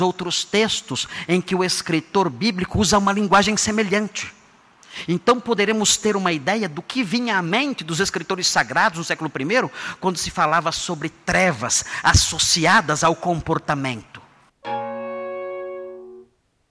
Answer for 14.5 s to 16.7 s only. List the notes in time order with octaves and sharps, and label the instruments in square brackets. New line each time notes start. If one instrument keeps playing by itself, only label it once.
[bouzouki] A#2 F#4 [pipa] A#4 G#5 [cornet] C#5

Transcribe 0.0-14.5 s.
outros textos em que o escritor bíblico usa uma linguagem semelhante. Então poderemos ter uma ideia do que vinha à mente dos escritores sagrados no século I, quando se falava sobre trevas associadas ao comportamento.